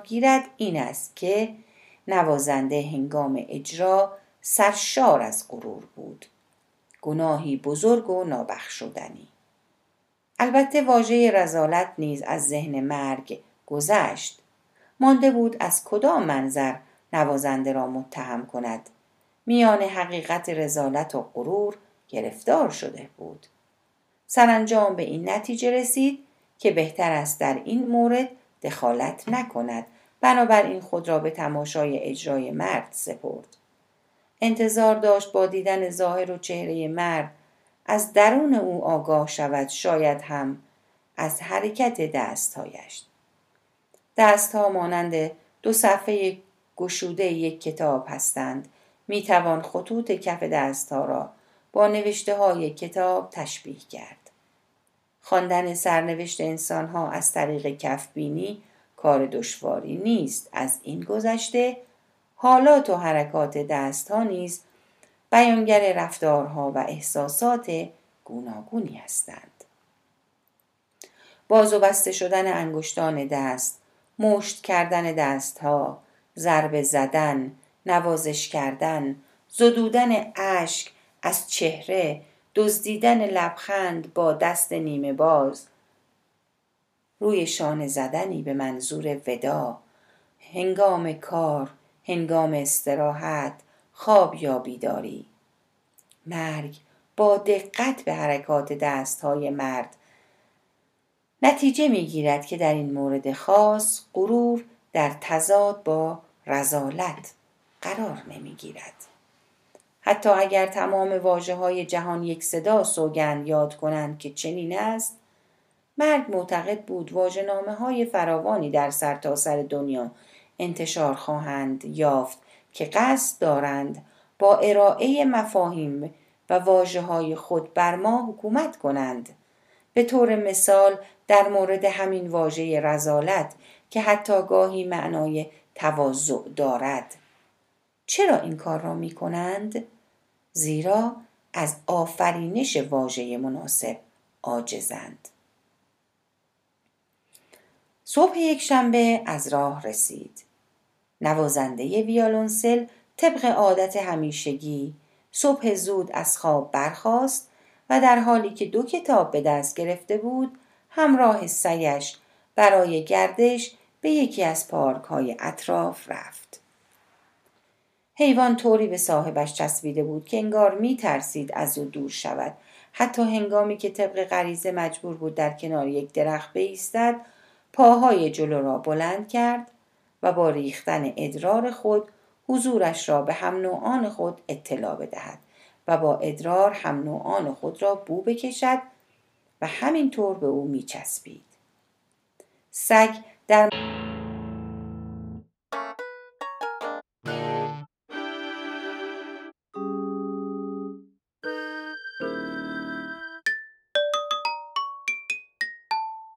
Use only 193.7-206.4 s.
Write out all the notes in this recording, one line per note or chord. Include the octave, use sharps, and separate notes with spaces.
E2 A2 A4 C#5 A#5
A3 A#3 C#4
B4
C#5 A#5
A#4 G#5
G#3 A#3 C4 D4
A#2 D3 F#3 G#3 D#4 A4 F#6
D4 E4 G4 G5
G3 C#4 G4 G#4 D#6
D#4 A4 B4 G6
D#1 E4 G#4 A#4 C5
A6
D5
D#6
D#6
A#5
C#6
D7
D#7
A#6
A5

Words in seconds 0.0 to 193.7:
گیرد این است که نوازنده هنگام اجرا سرشار از غرور بود. گناهی بزرگ و نابخشودنی البته واژه رزالت نیز از ذهن مرگ گذشت. مانده بود از کدام منظر نوازنده را متهم کند. میان حقیقت رزالت و غرور گرفتار شده بود. سرانجام به این نتیجه رسید که بهتر است در این مورد دخالت نکند. بنابراین خود را به تماشای اجرای مرد سپرد. انتظار داشت با دیدن ظاهر و چهره مرد از درون او آگاه شود شاید هم از حرکت دستهایش. دستها مانند دو صفحه گشوده یک کتاب هستند. می توان خطوط کف دستها را با نوشته های کتاب تشبیه کرد. خواندن سرنوشت انسانها از طریق کفبینی کار دشواری نیست. از این گذشته حالات و حرکات دستها نیز بیانگر رفتارها و احساسات گوناگونی هستند. باز و بسته شدن انگشتان دست مشت کردن دستها ضربه زدن نوازش کردن زدودن اشک از چهره دزدیدن لبخند با دست نیمه باز روی شانه زدنی به منظور ودا هنگام کار هنگام استراحت خواب یا بیداری. مرگ با دقت به حرکات دستهای مرد نتیجه می‌گیرد که در این مورد خاص غرور در تضاد با رزالت قرار نمی‌گیرد. حتی اگر تمام واجه های جهان یک صدا سوگند یاد کنند که چنین است مرگ معتقد بود واجه نامه های فراوانی در سرتاسر سر دنیا انتشار خواهند یافت که قصد دارند با ارائه مفاهیم و واجه های خود بر ما حکومت کنند به طور مثال در مورد همین واژه رزالت که حتی گاهی معنای تواضع دارد چرا این کار را می کنند؟ زیرا از آفرینش واژه مناسب عاجزند. صبح یک شنبه از راه رسید. نوازنده ویالونسل طبق عادت همیشگی صبح زود از خواب برخاست و در حالی که دو کتاب به دست گرفته بود همراه سیش برای گردش به یکی از پارک های اطراف رفت. حیوان طوری به صاحبش چسبیده بود که انگار می ترسید از او دور شود. حتی هنگامی که طبق غریزه مجبور بود در کنار یک درخت بایستد پاهای جلو را بلند کرد و با ریختن ادرار خود حضورش را به هم نوعان خود اطلاع بدهد و با ادرار هم نوعان خود را بو بکشد و همینطور به او میچسبید. سگ در